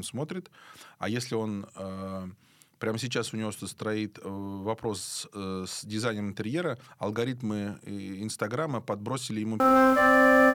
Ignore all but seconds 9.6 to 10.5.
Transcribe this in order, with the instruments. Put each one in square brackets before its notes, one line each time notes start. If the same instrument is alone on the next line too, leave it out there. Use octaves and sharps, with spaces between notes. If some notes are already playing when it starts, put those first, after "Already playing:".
Already playing: [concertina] C4
C5
C4 D5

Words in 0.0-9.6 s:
он смотрит. А если он э, прямо сейчас у него стоит э, вопрос э, с дизайном интерьера, алгоритмы Инстаграма подбросили ему